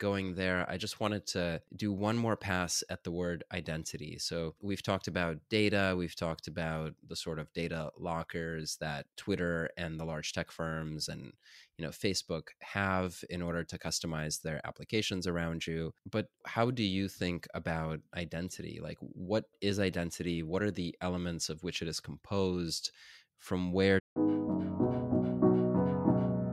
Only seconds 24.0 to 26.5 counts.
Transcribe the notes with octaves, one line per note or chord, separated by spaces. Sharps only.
G#2 D#3 B3 G#4
F#1 F#2 D#3
C#2 B2 B3 F#4
B1 B2 F#3
B1 B2 F#3 D#4 F#4
F#2 C#3 B3
C#2 B2 F#3